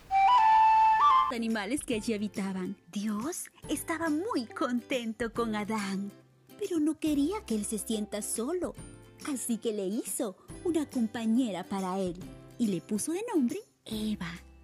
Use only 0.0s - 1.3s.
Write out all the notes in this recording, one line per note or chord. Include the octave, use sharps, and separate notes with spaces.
G5
B5
A5
D6
C6